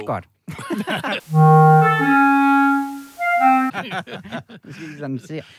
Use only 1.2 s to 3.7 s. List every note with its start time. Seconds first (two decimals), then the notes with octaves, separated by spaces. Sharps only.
1.28 D#3
1.82 A4
2.01 C#4
3.20 F5
3.39 C4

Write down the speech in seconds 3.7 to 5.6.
Vi sådan se.